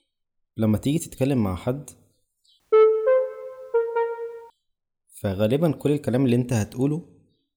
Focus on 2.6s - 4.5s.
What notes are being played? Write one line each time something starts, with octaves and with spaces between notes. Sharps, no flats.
A4
C5
A#4
A#4